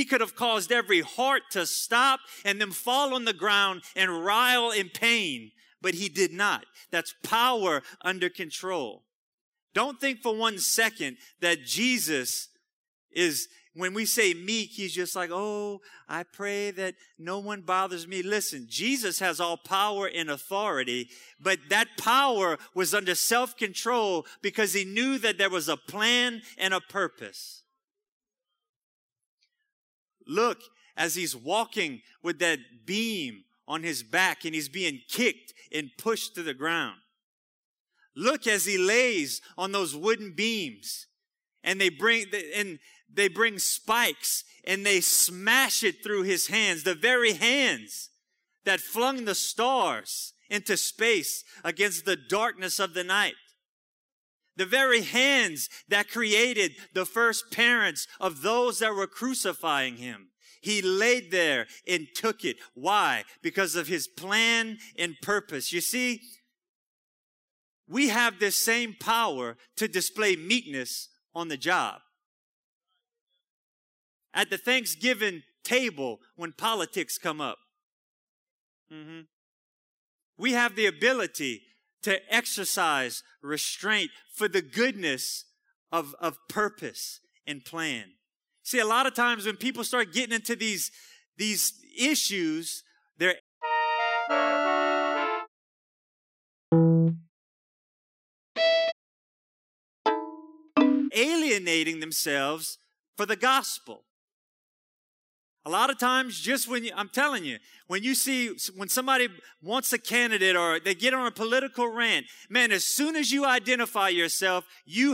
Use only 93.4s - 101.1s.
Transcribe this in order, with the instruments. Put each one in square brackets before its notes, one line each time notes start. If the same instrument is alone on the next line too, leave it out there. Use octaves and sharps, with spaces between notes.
[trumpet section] A#4 D#5 A#5
[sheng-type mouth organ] F5
[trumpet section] A#3 C#5 [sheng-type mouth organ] D4 E5 F6
[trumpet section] F#4
E4 F4 A4
[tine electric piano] E3
[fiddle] E5
[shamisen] D#4 E4 A4
[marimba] C4 D4 [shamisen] B4 D#5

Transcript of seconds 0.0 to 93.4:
could have caused every heart to stop and them fall on the ground and writhe in pain, but he did not. That's power under control. Don't think for one second that Jesus is when we say meek, he's just like, oh, I pray that no one bothers me. Listen, Jesus has all power and authority, but that power was under self-control because he knew that there was a plan and a purpose. Look, as he's walking with that beam on his back and he's being kicked and pushed to the ground. Look as he lays on those wooden beams and they bring, and they bring spikes and they smash it through his hands, the very hands that flung the stars into space against the darkness of the night. The very hands that created the first parents of those that were crucifying him. He laid there and took it. Why? Because of his plan and purpose. You see, we have this same power to display meekness on the job. At the Thanksgiving table when politics come up. Mm-hmm. We have the ability to exercise restraint for the goodness of, of purpose and plan. See, a lot of times when people start getting into these, these issues, they're